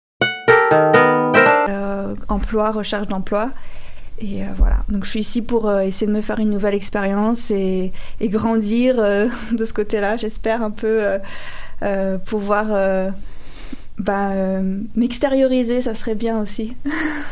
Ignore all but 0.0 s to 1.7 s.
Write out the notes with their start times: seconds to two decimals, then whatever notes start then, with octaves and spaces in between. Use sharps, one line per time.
0.21 F#5
0.48 G4 A4 A#4
0.71 D#3
0.94 B3 A#4
1.34 A#4 C5 E5 G5
1.46 D4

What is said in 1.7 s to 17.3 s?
euh, emploi, recherche d'emploi. Et euh, voilà, donc je suis ici pour euh, essayer de me faire une nouvelle expérience et, et grandir euh, de ce côté-là. J'espère un peu euh, euh, pouvoir euh, bah, euh, m'extérioriser, ça serait bien aussi